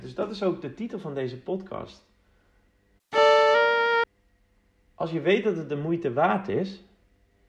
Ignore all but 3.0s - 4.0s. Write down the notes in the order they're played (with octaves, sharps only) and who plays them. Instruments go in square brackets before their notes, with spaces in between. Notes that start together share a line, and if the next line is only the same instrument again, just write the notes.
[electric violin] A4 [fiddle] D5
[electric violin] A#4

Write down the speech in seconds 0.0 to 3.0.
Dus dat is ook de titel van deze podcast